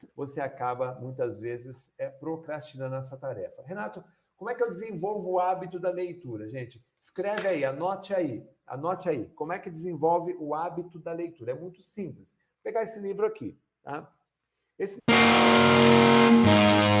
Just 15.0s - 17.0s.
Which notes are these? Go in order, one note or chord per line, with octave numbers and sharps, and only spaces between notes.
A#3 F#4
G#2 D#4